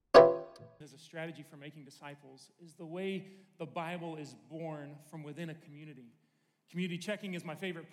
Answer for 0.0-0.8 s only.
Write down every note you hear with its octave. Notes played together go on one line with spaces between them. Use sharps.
C#4 F4 G4 B4 C#5 E5